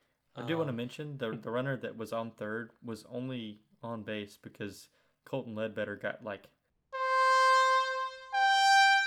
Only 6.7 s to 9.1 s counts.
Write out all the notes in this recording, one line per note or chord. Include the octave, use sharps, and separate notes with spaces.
C5
G5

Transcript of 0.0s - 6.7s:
I do want to Um, mention the the runner that was on third was only on base because Colton Ledbetter got like